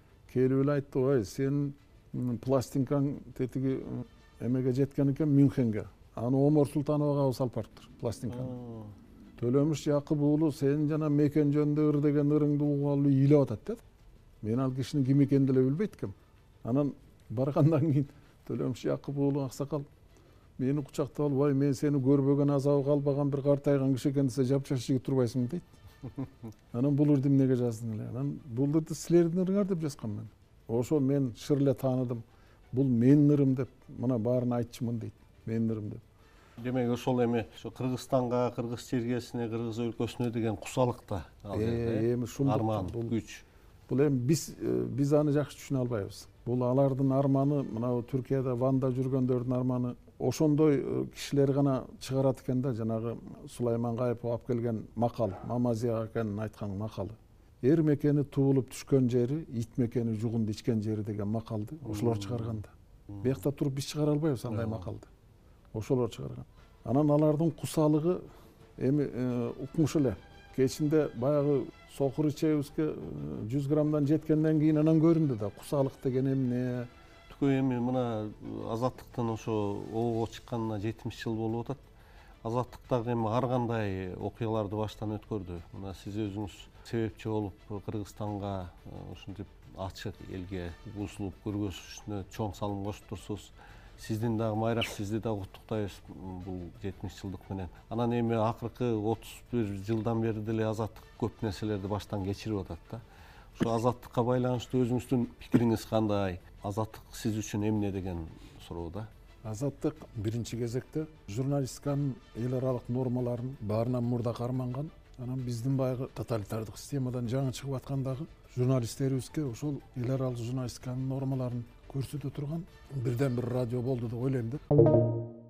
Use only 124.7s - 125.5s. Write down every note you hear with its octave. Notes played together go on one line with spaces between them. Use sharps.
D3
A#2
D#4
A#2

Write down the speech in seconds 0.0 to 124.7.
Келип эле айтты ой сенин пластинкаң тетиги эмеге жеткен экен мюнхенге. Аны омор султанов агабыз алып барыптыр пластинканы төлөмүш жакып уулу сенин жана мекен жөнүндө ыр деген ырыңды угалы эле ыйлап атат деди мен ал кишинин ким экенин деле билбейт экенмин анан баргандан кийин төлөмүш жакып уулу аксакал мени кучактап алып ой мен сени көрбөгөн азабы калбаган бир картайган киши экен десе жапжаш жигит турбайсыңбы? дейт. Анан бул ырды эмнеге жаздың эле? Анан бул ырды силердин ырыңар деп жазгам мен. Ошо мен шыр эле тааныдым. Бул менин ырым деп мына баарына айтчумун дейт. Менин ырым деп демек ошол эми ошо кыргызстанга кыргыз чергесине кыргыз өлкөсүнө деген кусалык да ал жерде эми ушундуктан арман күч. Бул эми биз э, биз аны жакшы түшүнө албайбыз. Бул алардын арманы мынабу түркияда ванда жүргөндөрдүн арманы ошондой э, кишилер гана чыгарат экен да. Жанагы сулайман кайыпов алып келген макал мамазия акенин айткан макалы эр мекени туулуп түшкөн жери ит мекени жугунду ичкен жери деген макалды. Ошолор чыгарган да. Биякта туруп биз чыгара албайбыз андай макалды ошолор чыгарган. Анан алардын кусалыгы эми э, укмуш эле. Кечинде баягы сокур ичебизге э, жүз граммдан жеткенден кийин анан көрүндү да кусалык деген эмне. Түкө эми мына азаттыктын ошо обого чыкканына жетимиш жыл болуп атат. Азаттык дагы эми ар кандай окуяларды баштан өткөрдү? Мына сиз өзүңүз себепчи болуп кыргызстанга э, ушинтип ачык элге усулуп көргөзүшүнө чоң салым кошуп турсуз сиздин дагы майрак сизди дагы куттуктайбыз бул жетимиш жылдык менен. Анан эми акыркы отуз бир жылдан бери деле азаттык көп нерселерди баштан кечирип атат да. Ошо азаттыкка байланыштуу өзүңүздүн пикириңиз кандай? Азаттык сиз үчүн эмне деген суроо да. Азаттык биринчи кезекте журналистиканын эл аралык нормаларын баарынан мурда карманган анан биздин баягы тоталитардык системадан жаңы чыгып аткандагы журналисттерибизге ошол эл аралык журналистиканын нормаларын көрсөтө турган бирден бир радио болду деп ойлойм да.